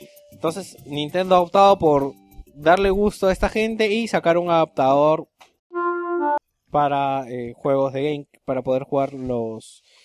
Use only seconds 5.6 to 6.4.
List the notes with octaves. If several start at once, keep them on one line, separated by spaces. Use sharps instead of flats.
F4
D4